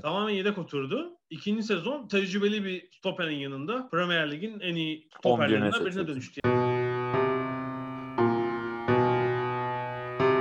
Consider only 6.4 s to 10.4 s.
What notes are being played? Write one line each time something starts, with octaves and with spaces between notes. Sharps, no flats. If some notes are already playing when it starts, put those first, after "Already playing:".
B2
C3
A#2
B2
C3